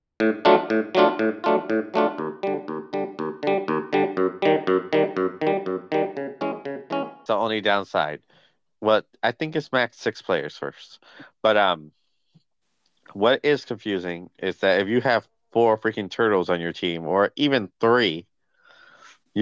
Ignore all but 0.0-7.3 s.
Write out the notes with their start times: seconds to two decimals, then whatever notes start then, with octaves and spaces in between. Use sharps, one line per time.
0.20 A2
0.45 F#3 A3 D4 F4
0.70 A2
0.95 F#3 A3 D4 F4
1.19 A2
1.44 F#3 A3 D4 F4
1.70 A2
1.94 F#3 A3 D4 F4
2.18 D#2
2.43 D3 G3
2.68 D#2
2.93 D3 G3
3.19 D#2
3.43 D3 G3
3.68 D#2
3.93 D3 G3
4.17 F#2
4.42 D#3 G3
4.67 F#2
4.93 D#3 G3
5.17 F#2
5.41 D#3
5.47 G3
5.66 F#2
5.92 D#3 G3
6.17 C#3
6.41 E3 G#3 C#4
6.65 C#3
6.90 E3 G#3 C#4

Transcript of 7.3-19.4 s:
the only downside. What I think is max six players first, but um, what is confusing is that if you have four freaking turtles on your team, or even three, you